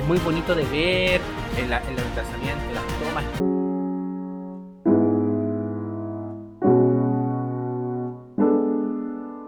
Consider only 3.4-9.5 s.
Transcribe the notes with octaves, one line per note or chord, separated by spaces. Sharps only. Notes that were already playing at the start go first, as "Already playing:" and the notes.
Already playing: F#3 C#4 G#4
G#2 G#3 B3 E4
B2 G#3 C#4 F#4
G#3 B3 D4 A4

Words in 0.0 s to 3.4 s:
muy bonito de ver el, el las tomas,